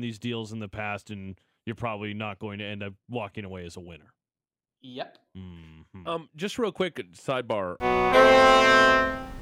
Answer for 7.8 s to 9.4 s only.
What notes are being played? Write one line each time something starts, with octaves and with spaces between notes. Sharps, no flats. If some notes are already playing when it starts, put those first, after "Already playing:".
Already playing: B2 F#3 B3
B2 A3 C4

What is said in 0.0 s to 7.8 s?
these deals in the past, and you're probably not going to end up walking away as a winner. Yep. Mhm. Um, just real quick sidebar